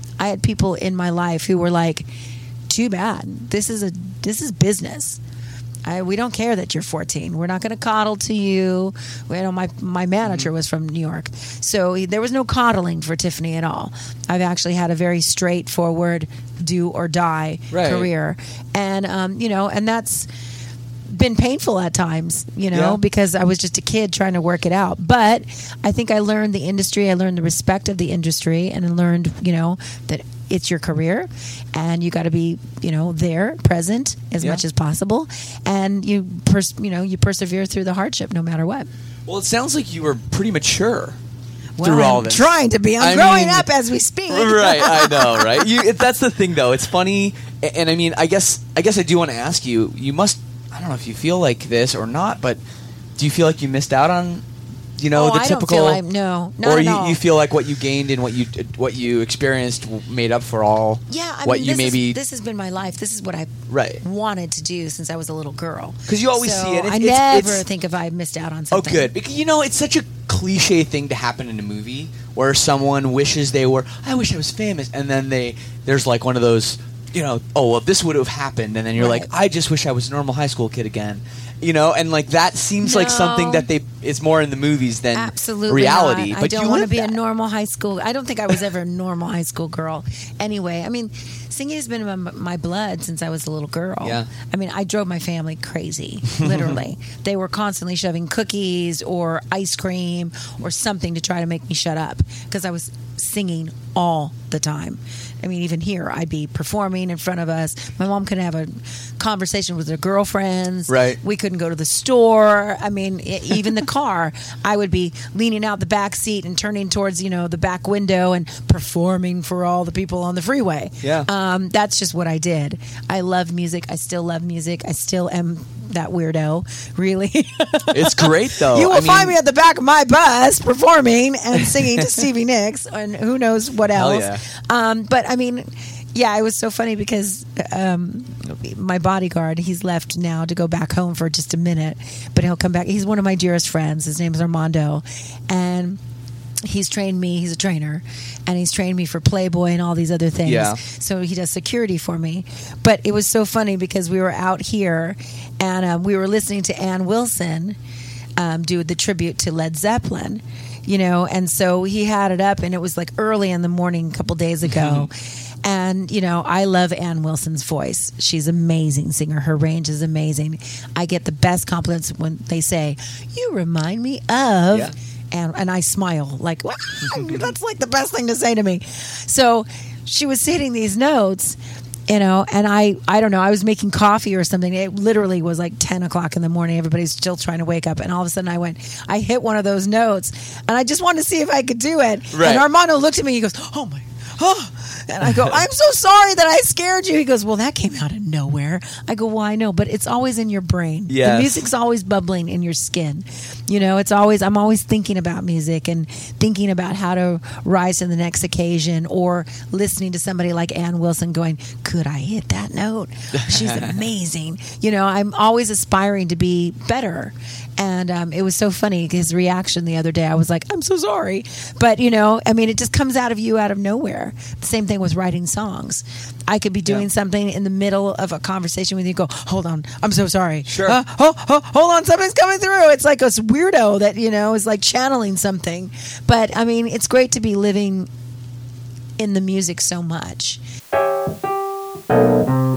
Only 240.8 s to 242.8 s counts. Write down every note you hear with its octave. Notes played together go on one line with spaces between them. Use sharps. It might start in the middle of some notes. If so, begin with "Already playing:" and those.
G4 C#5 E5 G5 G#5
G4
B1 A3 A#3 D#5 F#5
C3